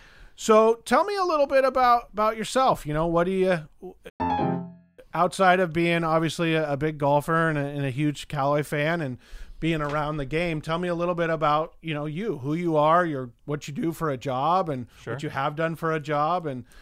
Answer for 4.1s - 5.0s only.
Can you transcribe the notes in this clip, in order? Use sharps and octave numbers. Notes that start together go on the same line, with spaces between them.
F2 A5
G#5
C3 F3 G#3 C4 G5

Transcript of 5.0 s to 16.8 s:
outside of being obviously a, a big golfer and a, and a huge Callaway fan and being around the game? Tell me a little bit about you know you, who you are, your what you do for a job, and Sure. what you have done for a job, and